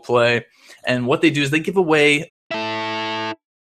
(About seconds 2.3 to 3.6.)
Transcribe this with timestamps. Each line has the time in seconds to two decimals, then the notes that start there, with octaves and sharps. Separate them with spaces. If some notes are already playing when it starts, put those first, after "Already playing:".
2.51 E4 A4